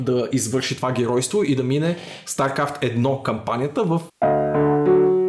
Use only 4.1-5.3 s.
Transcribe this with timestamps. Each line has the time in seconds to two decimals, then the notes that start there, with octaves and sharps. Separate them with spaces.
4.22 D2 D#5 F5
4.54 D3
4.86 F#3